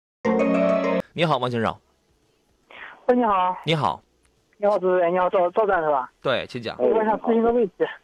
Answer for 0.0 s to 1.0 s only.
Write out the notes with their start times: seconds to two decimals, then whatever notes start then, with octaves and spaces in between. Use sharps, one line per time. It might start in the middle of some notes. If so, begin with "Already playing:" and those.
0.25 F#3 A3 C#4 A#4 C5
0.39 C#5 D#5
0.54 D5 E5
0.69 C#5 D#5
0.84 A#4 C5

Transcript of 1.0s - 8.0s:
你好，王先生。喂，你好。你好。你好，主持人，你好，赵赵站是吧？对，请讲。我想咨询个问题。